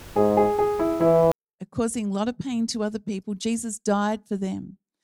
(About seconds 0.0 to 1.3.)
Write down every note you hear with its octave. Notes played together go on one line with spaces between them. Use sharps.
G#2 G#4
G#4
G#4
E4
E3 E4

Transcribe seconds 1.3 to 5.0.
are causing a lot of pain to other people, Jesus died for them.